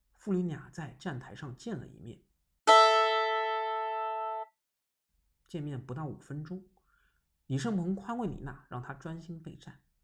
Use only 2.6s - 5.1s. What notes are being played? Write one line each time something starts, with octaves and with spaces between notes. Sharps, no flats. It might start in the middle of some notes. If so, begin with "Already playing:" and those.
A4 E5